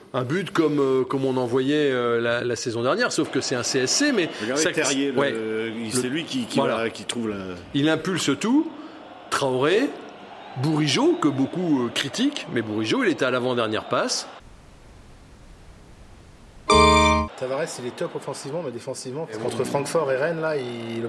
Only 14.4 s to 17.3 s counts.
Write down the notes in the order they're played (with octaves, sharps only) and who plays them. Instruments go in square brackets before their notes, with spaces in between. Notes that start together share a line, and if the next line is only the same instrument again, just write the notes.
[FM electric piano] D#2 A3 G#4 [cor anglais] D#4 [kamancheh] C6 [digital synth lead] D6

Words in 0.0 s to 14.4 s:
un but comme, euh, comme on en voyait euh, la, la saison dernière, sauf que c'est un CSC, mais Regardez ça- Terrier, ouais, c'est lui qui, qui, Voilà. va- qui trouve la. il impulse tout. Traoré, Bourigeau, que beaucoup euh, critiquent, mais Bourigeau, il était à l'avant-dernière passe.